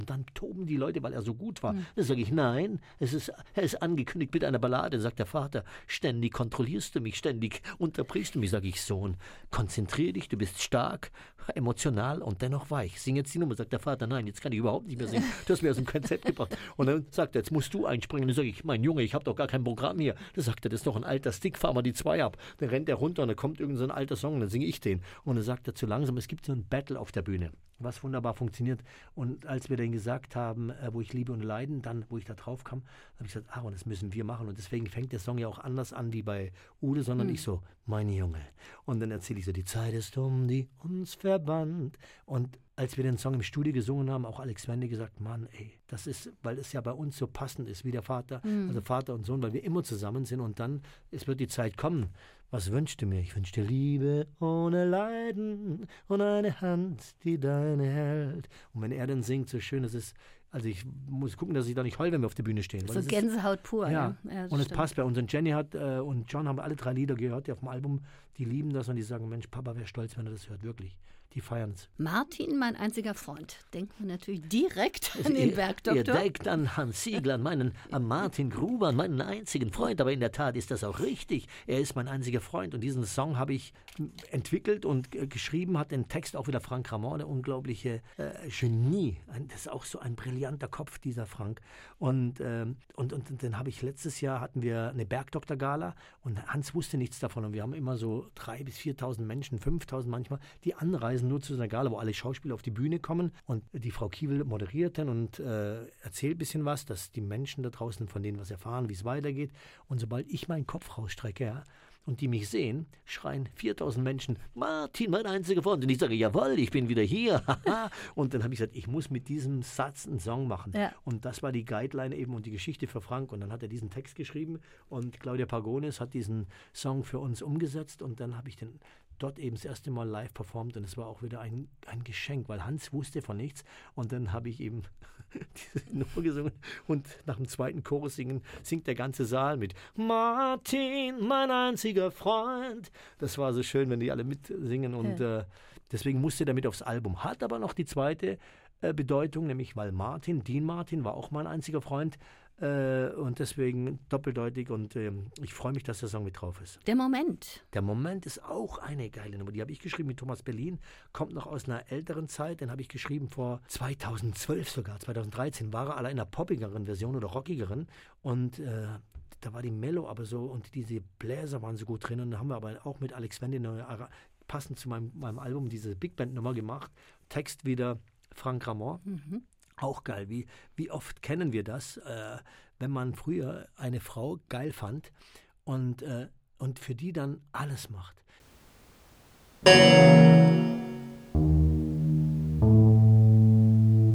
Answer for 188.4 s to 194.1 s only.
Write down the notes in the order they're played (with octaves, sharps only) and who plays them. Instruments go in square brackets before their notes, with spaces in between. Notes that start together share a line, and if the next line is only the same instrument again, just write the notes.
[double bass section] C#3 E3 A#3 [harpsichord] F#3
[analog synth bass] D#2
A2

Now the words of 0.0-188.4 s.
Und dann toben die Leute, weil er so gut war. Mhm. Dann sage ich, nein, es ist, er ist angekündigt mit einer Ballade. Sagt der Vater, ständig kontrollierst du mich, ständig unterbrichst du mich. Sag ich, Sohn, konzentrier dich, du bist stark, emotional und dennoch weich. Sing jetzt die Nummer. Sagt der Vater, nein, jetzt kann ich überhaupt nicht mehr singen. Du hast mir aus dem Konzept gebracht. Und dann sagt er, jetzt musst du einspringen. Dann sage ich, mein Junge, ich habe doch gar kein Programm hier. Dann sagt er, das ist doch ein alter Stick, fahr mal die zwei ab. Dann rennt er runter und dann kommt irgendein so alter Song dann singe ich den. Und dann sagt er zu langsam, es gibt so ein Battle auf der Bühne was wunderbar funktioniert. Und als wir dann gesagt haben, äh, wo ich Liebe und Leiden, dann, wo ich da drauf kam, habe ich gesagt, ah, und das müssen wir machen. Und deswegen fängt der Song ja auch anders an wie bei Ude, sondern mhm. ich so, meine Junge. Und dann erzähle ich so, die Zeit ist um, die uns verband. Und als wir den Song im Studio gesungen haben, auch Alex Wende gesagt, Mann, ey, das ist, weil es ja bei uns so passend ist, wie der Vater, mhm. also Vater und Sohn, weil wir immer zusammen sind und dann, es wird die Zeit kommen. Was wünschst du mir? Ich wünschte Liebe ohne Leiden und eine Hand, die deine hält. Und wenn er dann singt, so schön, es ist, Also ich muss gucken, dass ich da nicht heul, wenn wir auf der Bühne stehen. So Gänsehaut pur. Ja, ja. ja und es passt bei uns. Und Jenny hat äh, und John haben alle drei Lieder gehört, die auf dem Album, die lieben das und die sagen, Mensch, Papa wäre stolz, wenn er das hört, wirklich. Die feiern es. Martin, mein einziger Freund, denkt man natürlich direkt an den Bergdoktor. Ihr denkt an Hans Siegler, an meinen, an Martin Gruber, an meinen einzigen Freund, aber in der Tat ist das auch richtig. Er ist mein einziger Freund und diesen Song habe ich entwickelt und äh, geschrieben, hat den Text auch wieder Frank Ramon, der unglaubliche äh, Genie. Das ist auch so ein brillanter Kopf, dieser Frank. Und, ähm, und, und, und dann habe ich letztes Jahr hatten wir eine Bergdoktor-Gala und Hans wusste nichts davon und wir haben immer so drei bis 4.000 Menschen, 5.000 manchmal, die anreisen nur zu einer Gala, wo alle Schauspieler auf die Bühne kommen und die Frau Kiewel moderiert dann und äh, erzählt ein bisschen was, dass die Menschen da draußen von denen was erfahren, wie es weitergeht. Und sobald ich meinen Kopf rausstrecke, ja, und die mich sehen, schreien 4000 Menschen, Martin, mein einziger Freund. Und ich sage, jawohl, ich bin wieder hier. und dann habe ich gesagt, ich muss mit diesem Satz einen Song machen. Ja. Und das war die Guideline eben und die Geschichte für Frank. Und dann hat er diesen Text geschrieben und Claudia Pagonis hat diesen Song für uns umgesetzt. Und dann habe ich den dort eben das erste Mal live performt und es war auch wieder ein, ein Geschenk, weil Hans wusste von nichts und dann habe ich eben diese Nummer gesungen und nach dem zweiten Chorus singen, singt der ganze Saal mit Martin, mein einziger Freund. Das war so schön, wenn die alle mitsingen und ja. äh, deswegen musste der mit aufs Album. Hat aber noch die zweite äh, Bedeutung, nämlich weil Martin, Dean Martin war auch mein einziger Freund, äh, und deswegen doppeldeutig und äh, ich freue mich, dass der Song mit drauf ist. Der Moment. Der Moment ist auch eine geile Nummer. Die habe ich geschrieben mit Thomas Berlin. Kommt noch aus einer älteren Zeit. Den habe ich geschrieben vor 2012 sogar, 2013. War er alle in einer poppigeren Version oder rockigeren. Und äh, da war die Mello aber so und diese Bläser waren so gut drin. Und dann haben wir aber auch mit Alex Wendy passend zu meinem, meinem Album diese Big Band Nummer gemacht. Text wieder Frank Ramon. Mhm. Auch geil. Wie, wie oft kennen wir das, äh, wenn man früher eine Frau geil fand und, äh, und für die dann alles macht.